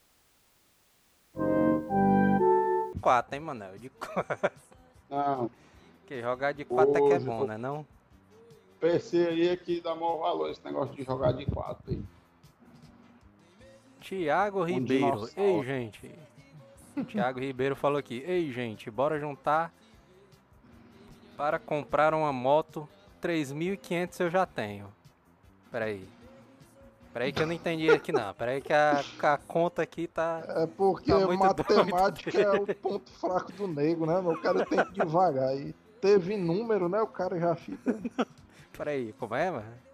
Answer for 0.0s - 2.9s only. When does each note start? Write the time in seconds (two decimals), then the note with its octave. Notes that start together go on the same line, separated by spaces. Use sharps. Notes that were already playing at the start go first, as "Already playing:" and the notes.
1.37 F#1 D#2 D#4 C5
1.91 G1 G3 B4 G5
2.40 F#4 A4 A5